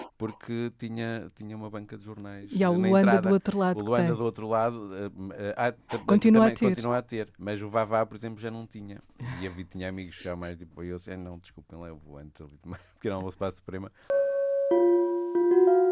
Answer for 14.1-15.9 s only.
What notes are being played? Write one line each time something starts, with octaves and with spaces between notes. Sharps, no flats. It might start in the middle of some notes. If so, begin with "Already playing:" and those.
Already playing: C#5
F4
F4
F#4
F5